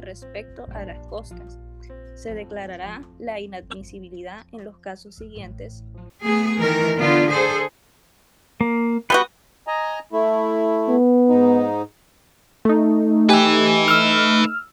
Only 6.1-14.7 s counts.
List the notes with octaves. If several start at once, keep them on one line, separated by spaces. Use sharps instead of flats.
A3 B3 G#4
D#3 E3 A3 A#4
D3 B3 D4 F4
G#4 A4 C5
A#3
G3 B3 F#4 B4 G5
D#5 G#5 A#5
A3 E4
B3
G#2 D#4
A3 D#4
G4 B4 E5 G#5
E6 F6